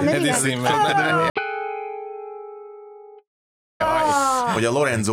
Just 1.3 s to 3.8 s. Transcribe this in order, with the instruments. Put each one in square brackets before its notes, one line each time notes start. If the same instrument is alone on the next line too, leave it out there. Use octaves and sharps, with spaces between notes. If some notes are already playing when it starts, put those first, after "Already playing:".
[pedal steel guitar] G#4 A4 G5 G#5 F#6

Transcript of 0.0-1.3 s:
nem Medicine igen. Man.